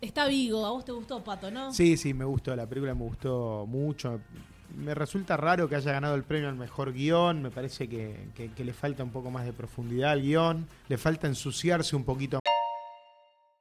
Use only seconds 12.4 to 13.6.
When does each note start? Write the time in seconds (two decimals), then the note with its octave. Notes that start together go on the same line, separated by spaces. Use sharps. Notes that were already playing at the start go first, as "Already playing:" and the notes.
12.46 D5 F5 A#5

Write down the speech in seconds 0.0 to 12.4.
Está Vigo, a vos te gustó, Pato, ¿no? Sí, sí, me gustó, la película me gustó mucho. Me resulta raro que haya ganado el premio al mejor guion, me parece que, que- que le falta un poco más de profundidad al guion, le falta ensuciarse un poquito